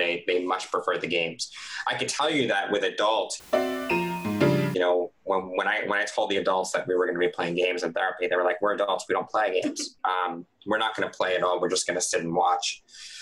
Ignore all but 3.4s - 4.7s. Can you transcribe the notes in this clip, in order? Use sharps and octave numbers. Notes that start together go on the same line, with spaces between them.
C4 F#4 D5 E5
F3 A#5 D#7 E7
G#2
C#3 F3 G3 D4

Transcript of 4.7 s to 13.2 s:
you know, when, when I when I told the adults that we were going to be playing games in therapy, they were like, "We're adults, we don't play games. Um, we're not going to play at all. We're just going to sit and watch."